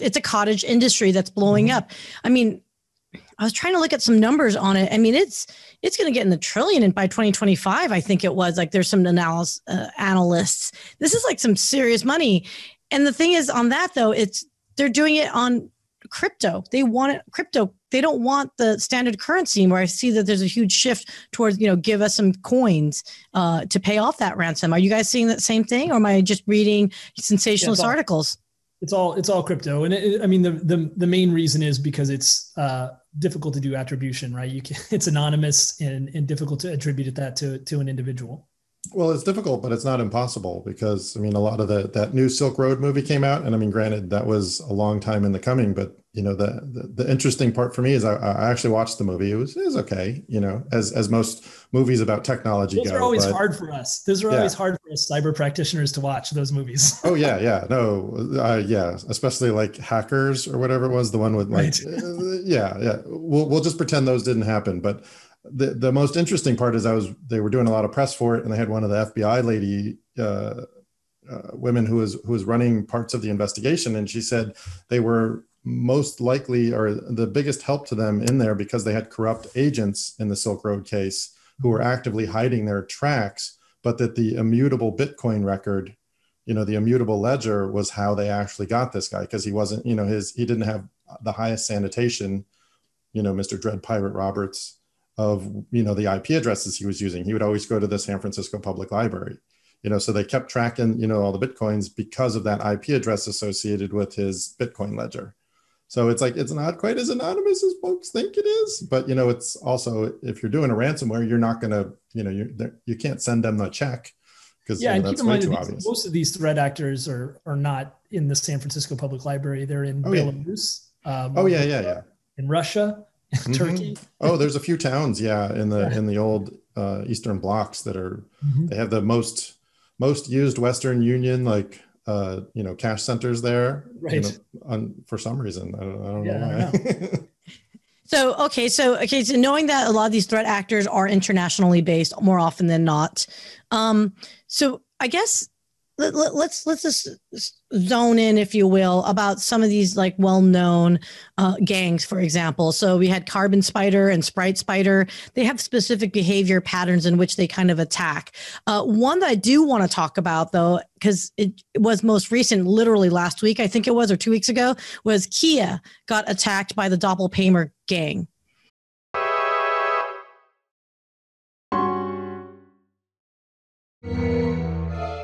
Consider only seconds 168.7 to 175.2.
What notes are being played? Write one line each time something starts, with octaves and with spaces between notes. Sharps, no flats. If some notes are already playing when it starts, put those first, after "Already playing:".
G4 G#4 B4 C#5 D#5 E5
G2 C#4 F#4 C6 C#6
E2 G2 B3 A#4 B6 C#7
E2
A4 D5 E5 F5 D#6 C7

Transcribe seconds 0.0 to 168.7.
It's a cottage industry that's blowing mm-hmm. up. I mean, I was trying to look at some numbers on it. I mean, it's it's going to get in the trillion, and by 2025, I think it was like there's some analysis uh, analysts. This is like some serious money. And the thing is, on that though, it's they're doing it on crypto. They want it crypto. They don't want the standard currency. Where I see that there's a huge shift towards you know give us some coins uh, to pay off that ransom. Are you guys seeing that same thing, or am I just reading sensationalist yeah, articles? It's all it's all crypto, and it, I mean the the the main reason is because it's uh, difficult to do attribution, right? You can, it's anonymous and, and difficult to attribute that to to an individual. Well, it's difficult, but it's not impossible because I mean, a lot of the that new Silk Road movie came out, and I mean, granted, that was a long time in the coming, but you know, the the, the interesting part for me is I, I, actually watched the movie. It was it was okay, you know, as as most movies about technology those go. Those are always but, hard for us. Those are yeah. always hard for us cyber practitioners to watch those movies. oh yeah, yeah, no, uh, yeah, especially like hackers or whatever it was, the one with like, right. uh, yeah, yeah. We'll we'll just pretend those didn't happen, but the the most interesting part is I was they were doing a lot of press for it, and they had one of the FBI lady uh, uh, women who was who was running parts of the investigation, and she said they were most likely or the biggest help to them in there because they had corrupt agents in the Silk Road case who were actively hiding their tracks, but that the immutable Bitcoin record, you know, the immutable ledger was how they actually got this guy because he wasn't, you know, his he didn't have the highest sanitation, you know, Mr. Dread Pirate Roberts of you know the IP addresses he was using. He would always go to the San Francisco Public Library, you know. So they kept tracking you know all the bitcoins because of that IP address associated with his Bitcoin ledger. So it's like it's not quite as anonymous as folks think it is, but you know it's also if you're doing a ransomware, you're not going to you know you you can't send them the check because yeah, you know, and keep in mind these, most of these threat actors are are not in the San Francisco Public Library. They're in oh, Belarus. Yeah. Um, oh yeah, yeah, yeah. In Russia. Mm-hmm. Turkey. oh, there's a few towns, yeah, in the yeah. in the old uh, Eastern blocks that are mm-hmm. they have the most most used Western Union like uh, you know cash centers there. Right. You know, on, for some reason, I don't, I don't yeah, know why. so okay, so okay, so knowing that a lot of these threat actors are internationally based more often than not, um, so I guess let, us let's, let's just zone in, if you will, about some of these like well-known uh, gangs, for example. So we had Carbon Spider and Sprite Spider. They have specific behavior patterns in which they kind of attack. Uh, one that I do want to talk about, though, because it was most recent, literally last week, I think it was, or two weeks ago, was Kia got attacked by the Doppelpaymer gang,